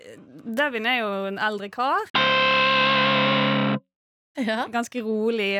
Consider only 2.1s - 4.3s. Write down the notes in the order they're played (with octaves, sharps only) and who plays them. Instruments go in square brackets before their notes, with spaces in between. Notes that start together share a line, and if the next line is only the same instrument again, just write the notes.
[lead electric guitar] C#2 C5